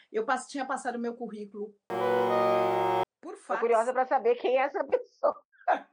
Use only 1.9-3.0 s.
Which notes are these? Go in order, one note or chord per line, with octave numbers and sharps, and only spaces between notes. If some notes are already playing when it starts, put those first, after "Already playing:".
Already playing: A#2 F#3 A#3
B4
D#5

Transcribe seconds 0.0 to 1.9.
eu pass, tinha passado o meu currículo